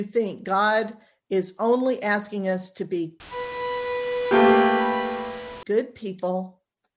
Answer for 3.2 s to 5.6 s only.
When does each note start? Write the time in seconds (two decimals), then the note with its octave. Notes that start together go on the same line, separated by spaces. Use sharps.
3.30 B4 B5
4.31 A3 A#3 G4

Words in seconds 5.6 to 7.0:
good people